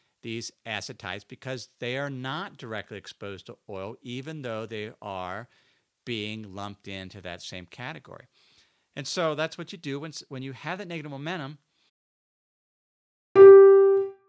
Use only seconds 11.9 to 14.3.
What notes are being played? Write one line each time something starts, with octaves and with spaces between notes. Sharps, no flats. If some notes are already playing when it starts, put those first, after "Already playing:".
G4